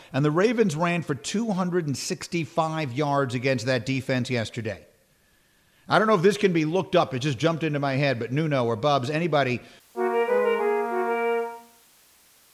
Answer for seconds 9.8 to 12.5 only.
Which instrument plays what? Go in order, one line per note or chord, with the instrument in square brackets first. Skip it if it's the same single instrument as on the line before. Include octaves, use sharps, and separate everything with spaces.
[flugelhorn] A#3 [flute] F#4
[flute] A#4
[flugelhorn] G#3 [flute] B4
[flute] A#4
[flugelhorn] A#3 [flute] G#4
[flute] F#4
A#4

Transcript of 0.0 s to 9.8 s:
And the Ravens ran for 265 yards against that defense yesterday. I don't know if this can be looked up. It just jumped into my head, but Nuno or Bubs, anybody,